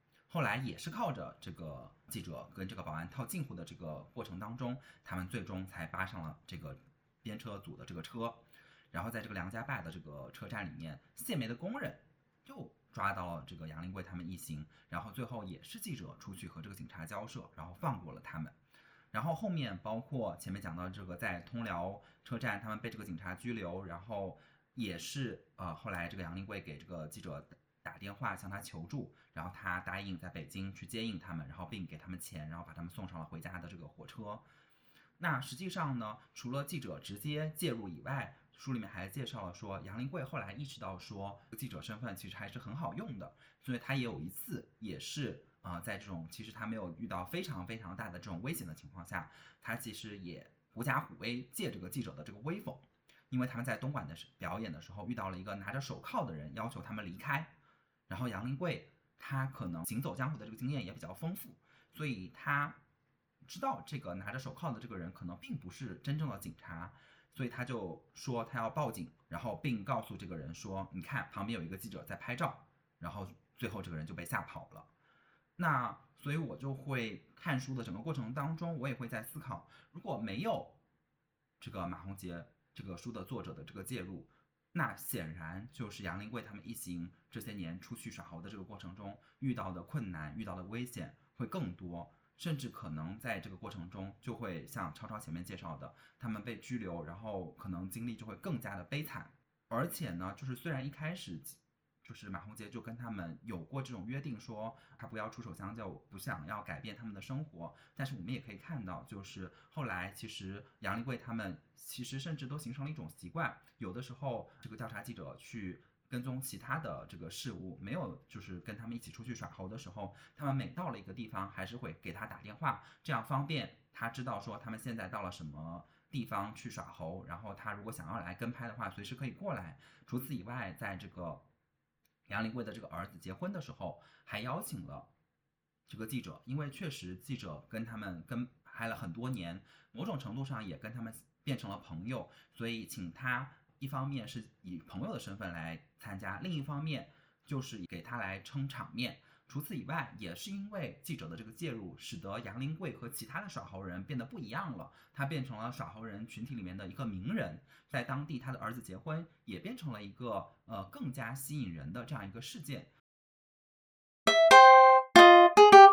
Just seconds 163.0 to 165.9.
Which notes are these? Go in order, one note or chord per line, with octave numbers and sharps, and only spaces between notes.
E5
C5 G5
F4 D#5
G#4
G4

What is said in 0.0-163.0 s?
后来也是靠着这个记者跟这个保安套近乎的这个过程当中，他们最终才扒上了这个编车组的这个车。然后在这个梁家坝的这个车站里面，卸煤的工人又抓到了这个杨林贵他们一行。然后最后也是记者出去和这个警察交涉，然后放过了他们。然后后面包括前面讲到这个在通辽车站，他们被这个警察拘留，然后也是呃后来这个杨林贵给这个记者打电话向他求助，然后他答应在北京去接应他们，然后并给他们钱，然后把他们送上了回家的这个火车。那实际上呢，除了记者直接介入以外，书里面还介绍了说杨林贵后来意识到说记者身份其实还是很好用的，所以他也有一次也是。啊，在这种其实他没有遇到非常非常大的这种危险的情况下，他其实也狐假虎威，借这个记者的这个威风，因为他们在东莞的表演的时候遇到了一个拿着手铐的人，要求他们离开。然后杨林贵他可能行走江湖的这个经验也比较丰富，所以他知道这个拿着手铐的这个人可能并不是真正的警察，所以他就说他要报警，然后并告诉这个人说，你看旁边有一个记者在拍照，然后最后这个人就被吓跑了。那所以，我就会看书的整个过程当中，我也会在思考，如果没有这个马洪杰这个书的作者的这个介入，那显然就是杨林贵他们一行这些年出去耍猴的这个过程中遇到的困难、遇到的危险，会更多，甚至可能在这个过程中就会像超超前面介绍的，他们被拘留，然后可能经历就会更加的悲惨。而且呢，就是虽然一开始。就是马洪杰就跟他们有过这种约定，说他不要出手相救，不想要改变他们的生活。但是我们也可以看到，就是后来其实杨立贵他们其实甚至都形成了一种习惯，有的时候这个调查记者去跟踪其他的这个事物，没有就是跟他们一起出去耍猴的时候，他们每到了一个地方，还是会给他打电话，这样方便他知道说他们现在到了什么地方去耍猴，然后他如果想要来跟拍的话，随时可以过来。除此以外，在这个。杨林贵的这个儿子结婚的时候，还邀请了这个记者，因为确实记者跟他们跟拍了很多年，某种程度上也跟他们变成了朋友，所以请他一方面是以朋友的身份来参加，另一方面就是给他来撑场面。除此以外，也是因为记者的这个介入，使得杨林贵和其他的耍猴人变得不一样了。他变成了耍猴人群体里面的一个名人，在当地他的儿子结婚也变成了一个呃更加吸引人的这样一个事件。